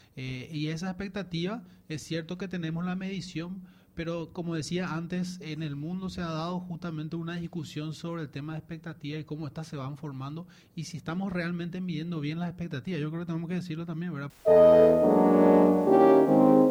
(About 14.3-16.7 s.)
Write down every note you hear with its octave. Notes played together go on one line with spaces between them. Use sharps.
E2 A4 D#5
F#2 F#3 G#3 A#3 D4
D#3 A#3 C#4 E4 G4
D#3 G#3 C4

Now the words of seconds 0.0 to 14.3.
Eh, y esa expectativa es cierto que tenemos la medición, pero como decía antes, en el mundo se ha dado justamente una discusión sobre el tema de expectativas y cómo estas se van formando y si estamos realmente midiendo bien las expectativas. Yo creo que tenemos que decirlo también, ¿verdad?